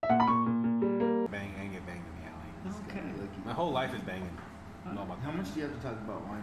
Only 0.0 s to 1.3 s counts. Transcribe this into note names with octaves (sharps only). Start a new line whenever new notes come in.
E5
A#2 F#5
B5
A#2 C#6
A#2
A#2
G3
A#3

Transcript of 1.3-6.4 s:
bang and get banged in the alley. that. This guy, Okay. lucky. My whole life is banging. I know about How much do you have to talk about wine